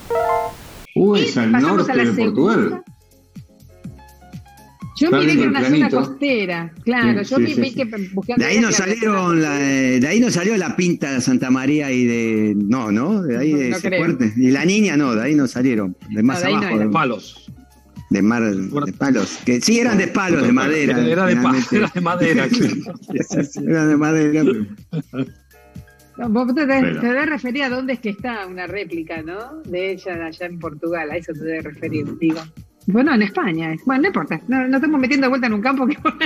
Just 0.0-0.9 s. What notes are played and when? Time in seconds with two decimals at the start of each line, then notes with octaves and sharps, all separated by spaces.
0.10 A#4
0.15 E5
0.20 F5
0.25 A5
0.29 C6